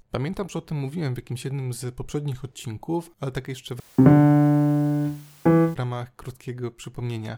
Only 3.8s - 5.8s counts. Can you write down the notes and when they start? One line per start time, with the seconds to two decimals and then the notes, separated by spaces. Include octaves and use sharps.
3.98 C3
4.06 D3
5.45 E3